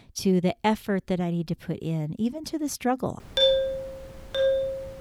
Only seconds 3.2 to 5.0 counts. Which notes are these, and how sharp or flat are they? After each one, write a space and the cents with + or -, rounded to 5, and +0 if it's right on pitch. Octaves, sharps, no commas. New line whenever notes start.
C5 +35
C5 +40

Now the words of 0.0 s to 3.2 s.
to the effort that I need to put in, even to the struggle.